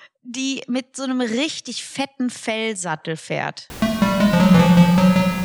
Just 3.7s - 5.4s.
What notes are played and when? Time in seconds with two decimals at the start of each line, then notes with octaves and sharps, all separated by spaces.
3.82 A3
4.02 G3
4.20 G#3
4.33 F3
4.40 F#3
4.54 E3
4.59 F3
4.78 F3
4.98 F#3
5.16 F#3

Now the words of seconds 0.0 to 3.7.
die mit so einem richtig fetten Fellsattel fährt.